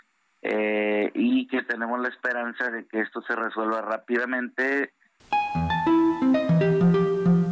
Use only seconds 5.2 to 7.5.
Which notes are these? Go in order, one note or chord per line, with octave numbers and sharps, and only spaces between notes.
G#5
E2
A5
E4
C4
D#5
E3
G4
F3
G4
F3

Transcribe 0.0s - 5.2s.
eh, y que tenemos la esperanza de que esto se resuelva rápidamente.